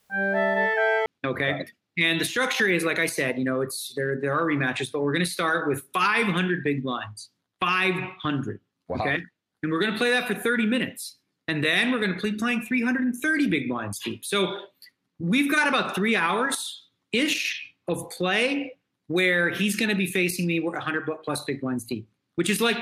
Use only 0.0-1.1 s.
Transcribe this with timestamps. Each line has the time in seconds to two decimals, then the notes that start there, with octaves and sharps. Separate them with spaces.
0.12 G3 G5
0.33 E5 A5
0.55 A4 A5
0.77 E5 G5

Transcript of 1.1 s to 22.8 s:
Okay. Right. And the structure is, like I said, you know, it's there. There are rematches, but we're going to start with 500 big blinds. 500. Wow. Okay. And we're going to play that for 30 minutes, and then we're going to be playing 330 big blinds deep. So we've got about three hours ish of play where he's going to be facing me 100 plus big blinds deep which is like